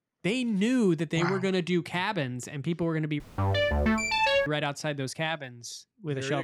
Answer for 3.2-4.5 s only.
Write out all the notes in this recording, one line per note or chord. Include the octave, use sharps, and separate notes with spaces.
G2
D5
D2
A3
D7
A5
C#5